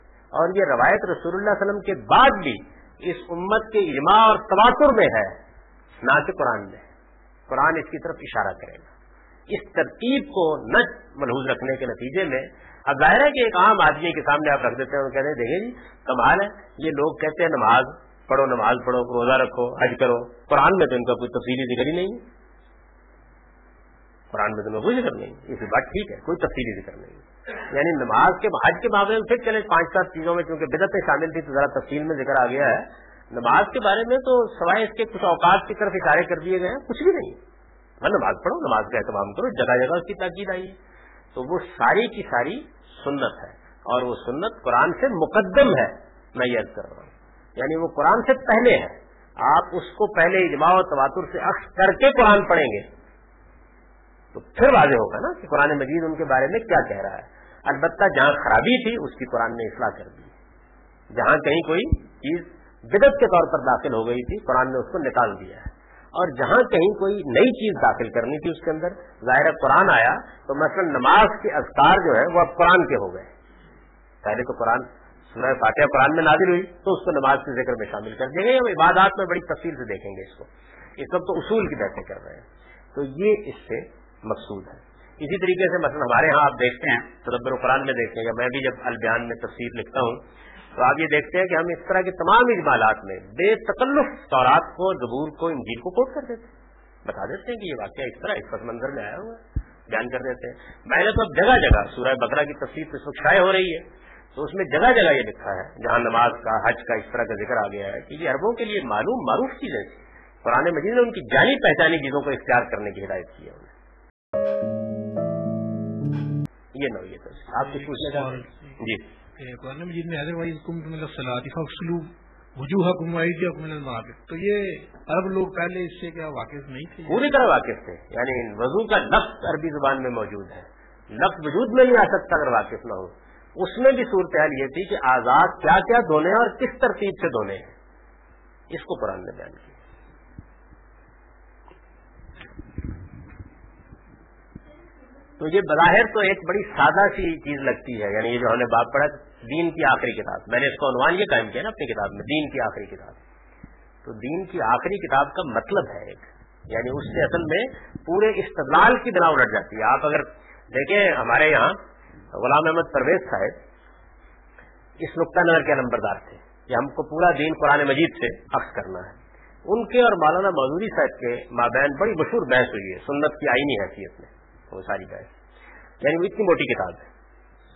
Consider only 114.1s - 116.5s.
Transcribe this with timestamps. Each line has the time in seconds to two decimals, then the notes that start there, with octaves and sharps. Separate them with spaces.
114.33 G#3 C#5 D#5
114.62 A2
114.89 G#3
115.16 E3 D5 E5
115.45 A2
115.73 G#3
116.01 D3
116.29 D3